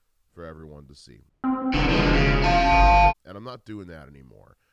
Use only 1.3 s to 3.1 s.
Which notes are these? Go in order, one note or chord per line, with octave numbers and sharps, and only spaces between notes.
C4
E1 D3 D#3
F3 G#3
C#3
F5 A5
G1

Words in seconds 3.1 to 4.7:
And I'm not doing that anymore.